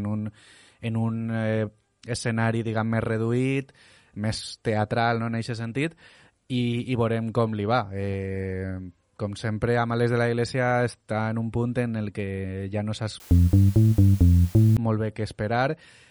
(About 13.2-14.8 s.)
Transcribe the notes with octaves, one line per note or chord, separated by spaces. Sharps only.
F2
G2
A2
G2
F2
A2